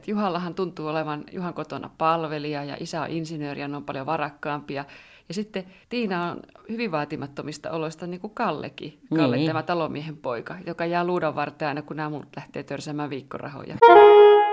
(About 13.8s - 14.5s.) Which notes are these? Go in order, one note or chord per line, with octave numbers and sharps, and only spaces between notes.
A#4
F4
G#4